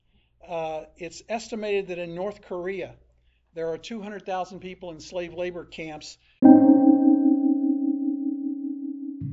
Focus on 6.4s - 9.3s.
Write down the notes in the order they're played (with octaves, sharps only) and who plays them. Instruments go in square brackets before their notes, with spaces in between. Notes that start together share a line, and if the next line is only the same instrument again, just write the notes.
[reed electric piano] C4 C#4 D#4 G5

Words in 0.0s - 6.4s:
uh, it's estimated that in North Korea, there are 200,000 people in slave labor camps,